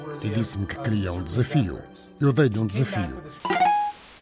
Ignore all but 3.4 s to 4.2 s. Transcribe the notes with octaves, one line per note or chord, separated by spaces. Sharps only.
B5
G4
F5
F#5
G#5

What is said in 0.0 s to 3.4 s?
e disse-me que queria um desafio. Eu dei-lhe um desafio